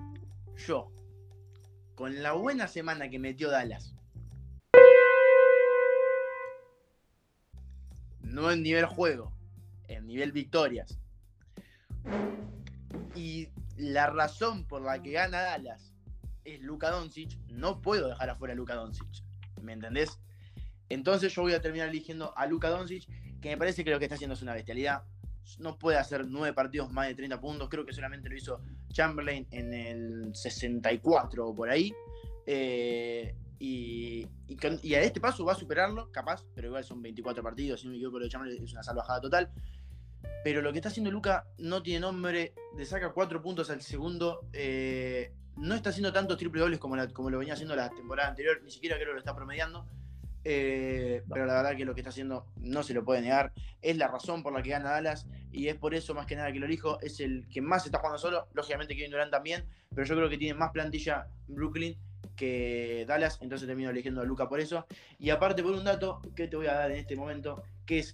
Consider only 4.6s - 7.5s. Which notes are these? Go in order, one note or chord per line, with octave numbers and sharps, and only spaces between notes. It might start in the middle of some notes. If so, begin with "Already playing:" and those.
B4 C5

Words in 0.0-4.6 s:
Yo, con la buena semana que metió Dallas,